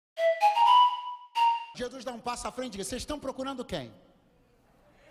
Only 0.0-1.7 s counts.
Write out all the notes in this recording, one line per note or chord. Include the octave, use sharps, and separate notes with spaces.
E5
G#5
A#5
B5
A#5